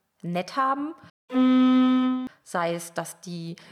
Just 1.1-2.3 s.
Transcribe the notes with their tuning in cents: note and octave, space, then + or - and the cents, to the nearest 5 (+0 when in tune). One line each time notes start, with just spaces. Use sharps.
C4 -40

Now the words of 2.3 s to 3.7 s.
sei es, dass die